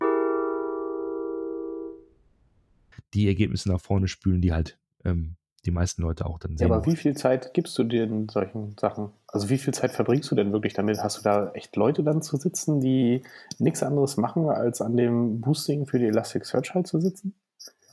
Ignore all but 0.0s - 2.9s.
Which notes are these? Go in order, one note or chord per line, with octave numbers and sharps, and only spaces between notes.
E4 G4 G#4 A#4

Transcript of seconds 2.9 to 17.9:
die Ergebnisse nach vorne spülen, die halt ähm, die meisten Leute auch dann sehen. Ja, aber wie viel Zeit gibst du dir in solchen Sachen? Also wie viel Zeit verbringst du denn wirklich damit? Hast du da echt Leute dann zu sitzen, die nichts anderes machen, als an dem Boosting für die Elasticsearch halt zu sitzen?